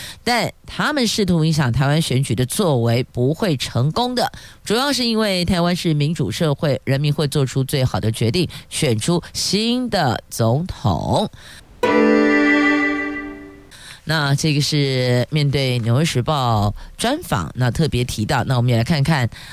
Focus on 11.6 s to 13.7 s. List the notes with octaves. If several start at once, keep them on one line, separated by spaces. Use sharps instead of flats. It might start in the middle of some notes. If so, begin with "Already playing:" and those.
A3 D4 G4 B4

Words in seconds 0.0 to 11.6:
但他们试图影响台湾选举的作为不会成功的，主要是因为台湾是民主社会，人民会做出最好的决定，选出新的总统。